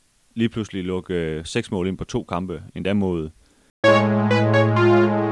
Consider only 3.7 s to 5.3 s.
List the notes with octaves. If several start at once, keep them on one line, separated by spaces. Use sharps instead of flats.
A2 G#3 C#5
B4
C#5
F4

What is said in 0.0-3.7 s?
lige pludselig lukke øh, seks mål ind på to kampe, endda mod,